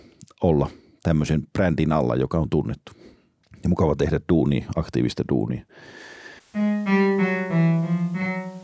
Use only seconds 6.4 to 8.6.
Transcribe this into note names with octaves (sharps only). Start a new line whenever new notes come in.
G#3
G3
F#3
E3
F3
F#3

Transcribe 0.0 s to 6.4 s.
olla tämmöisen brändin alla, joka on tunnettu. Ja mukava tehdä duunia, aktiivista duunia.